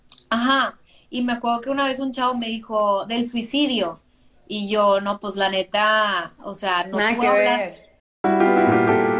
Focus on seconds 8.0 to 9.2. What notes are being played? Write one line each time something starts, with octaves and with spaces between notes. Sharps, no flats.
G3 E4 F#4
F4 G4
B3
E4 F#4
A#2
F4 G4
A#2 G4 A4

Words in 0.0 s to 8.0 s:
ajá. Y me acuerdo que una vez un chavo me dijo del suicidio. Y yo, no, pues la neta, o sea, no puedo hablar